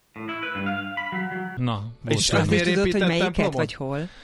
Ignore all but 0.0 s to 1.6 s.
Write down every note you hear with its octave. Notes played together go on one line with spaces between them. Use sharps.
A2
E4
B4
G2
F5
B5
F#3
F#3